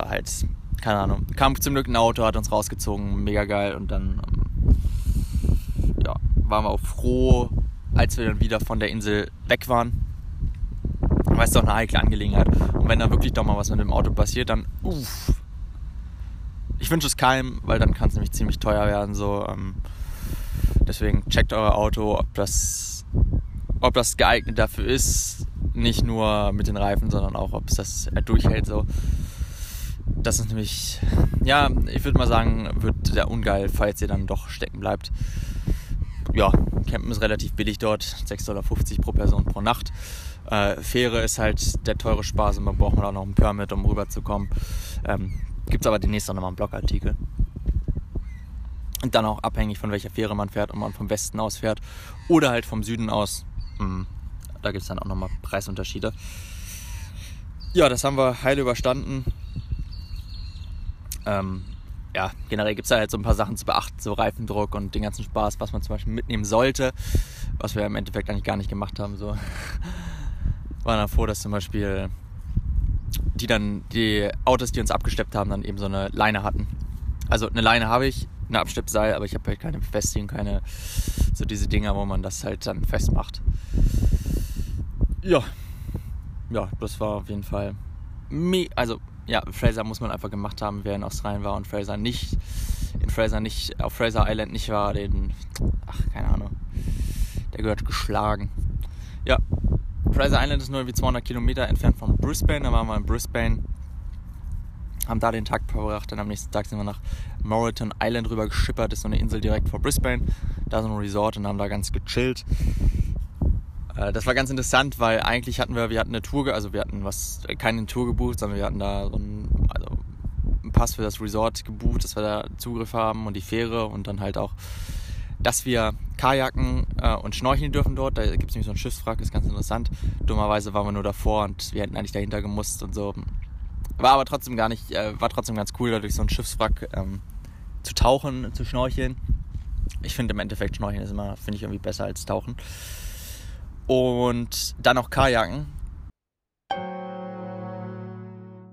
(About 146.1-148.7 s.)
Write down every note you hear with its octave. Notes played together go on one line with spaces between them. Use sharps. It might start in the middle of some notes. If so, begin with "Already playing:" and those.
A2 F#3 C5 C#5 G5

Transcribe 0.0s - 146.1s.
war halt, keine Ahnung. Kam zum Glück ein Auto, hat uns rausgezogen, mega geil und dann ähm, ja, waren wir auch froh, als wir dann wieder von der Insel weg waren. Weil es doch eine heikle Angelegenheit. Und wenn da wirklich doch mal was mit dem Auto passiert, dann uff. Ich wünsche es keinem, weil dann kann es nämlich ziemlich teuer werden. So, ähm, deswegen checkt euer Auto, ob das ob das geeignet dafür ist, nicht nur mit den Reifen, sondern auch, ob es das durchhält. So. Das ist nämlich, ja, ich würde mal sagen, wird sehr ungeil, falls ihr dann doch stecken bleibt. Ja, Campen ist relativ billig dort, 6,50 Dollar pro Person pro Nacht. Äh, Fähre ist halt der teure Spaß und man braucht auch noch ein Permit, um rüberzukommen. Ähm, Gibt es aber demnächst auch nochmal einen Blogartikel. Und dann auch abhängig von welcher Fähre man fährt, ob man vom Westen aus fährt oder halt vom Süden aus. Hm, da gibt es dann auch nochmal Preisunterschiede. Ja, das haben wir heil überstanden. Ähm, ja, generell gibt es da halt so ein paar Sachen zu beachten, so Reifendruck und den ganzen Spaß, was man zum Beispiel mitnehmen sollte, was wir im Endeffekt eigentlich gar nicht gemacht haben. So. waren dann froh, dass zum Beispiel die dann, die Autos, die uns abgesteppt haben, dann eben so eine Leine hatten. Also eine Leine habe ich, eine Absteppseil, aber ich habe halt keine Befestigung, keine so diese Dinger, wo man das halt dann festmacht. Ja. Ja, das war auf jeden Fall. Also, ja, Fraser muss man einfach gemacht haben, wer in Australien war und Fraser nicht, in Fraser nicht, auf Fraser Island nicht war, den, ach, keine Ahnung, der gehört geschlagen. Ja, Fraser Island ist nur wie 200 Kilometer entfernt von Brisbane, da waren wir in Brisbane haben da den Tag verbracht. Dann am nächsten Tag sind wir nach Moreton Island rüber geschippert. Ist so eine Insel direkt vor Brisbane. Da so ein Resort und haben da ganz gechillt. Äh, das war ganz interessant, weil eigentlich hatten wir, wir hatten eine Tour, also wir hatten was, keine Tour gebucht, sondern wir hatten da so einen, also einen Pass für das Resort gebucht, dass wir da Zugriff haben und die Fähre und dann halt auch, dass wir Kajaken äh, und Schnorcheln dürfen dort. Da gibt es nämlich so ein Schiffswrack, ist ganz interessant. Dummerweise waren wir nur davor und wir hätten eigentlich dahinter gemusst und so. War aber trotzdem gar nicht, äh, war trotzdem ganz cool, da durch so ein Schiffswrack ähm, zu tauchen, zu schnorcheln. Ich finde im Endeffekt Schnorcheln ist immer, finde ich irgendwie besser als Tauchen. Und dann noch Kajaken.